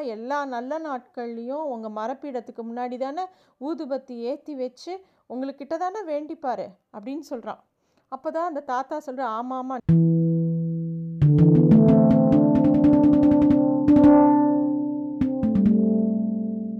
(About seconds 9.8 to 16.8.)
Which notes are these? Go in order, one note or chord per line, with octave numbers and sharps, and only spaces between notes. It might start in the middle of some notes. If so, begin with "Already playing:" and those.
E3
D3
E3
B3
A3
C4
C4
D4
C4
D4
C4
D4
C4
D4
C4
D4
C4
D4
C4
D4
C4
D4
C4
A3
G3
A3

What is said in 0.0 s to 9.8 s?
எல்லா நல்ல நாட்கள்லேயும் உங்கள் மரப்பீடத்துக்கு முன்னாடி தானே ஊதுபத்தி ஏற்றி வச்சு உங்களுக்கிட்ட தானே வேண்டிப்பார் அப்படின்னு சொல்கிறான் அப்போ தான் அந்த தாத்தா சொல்கிற ஆமாம் ஆமாம்